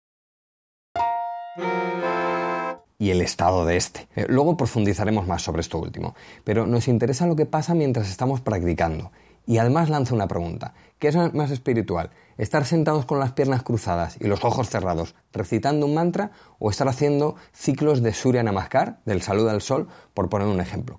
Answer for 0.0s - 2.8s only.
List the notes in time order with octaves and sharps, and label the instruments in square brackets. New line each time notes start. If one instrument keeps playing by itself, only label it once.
[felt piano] F5 A#5
[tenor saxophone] F3 [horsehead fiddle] F#3 A#4
[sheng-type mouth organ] C4 E4 C5 [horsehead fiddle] A4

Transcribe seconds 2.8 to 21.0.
y el estado de este. Eh, luego profundizaremos más sobre esto último, pero nos interesa lo que pasa mientras estamos practicando. Y además lanza una pregunta. ¿Qué es más espiritual? ¿Estar sentados con las piernas cruzadas y los ojos cerrados recitando un mantra o estar haciendo ciclos de Surya Namaskar, del saludo al sol, por poner un ejemplo?